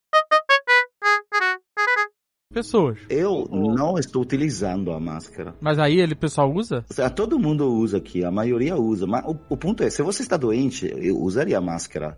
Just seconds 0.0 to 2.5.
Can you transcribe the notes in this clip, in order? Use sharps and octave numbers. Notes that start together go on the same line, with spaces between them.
D#5
D#5
C#5
B4
G#4
G#4
F#4
G#4
B4
G#4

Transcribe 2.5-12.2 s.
pessoas. Eu não estou utilizando a máscara. Mas aí ele, o pessoal usa? Seja, Todo mundo usa aqui, a maioria usa. Mas o, o ponto é, se você está doente, eu usaria a máscara.